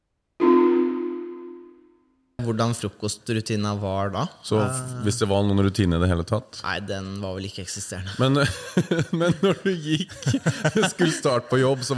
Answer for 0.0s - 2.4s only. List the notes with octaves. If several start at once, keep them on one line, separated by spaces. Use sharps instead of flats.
C4 D#4 F4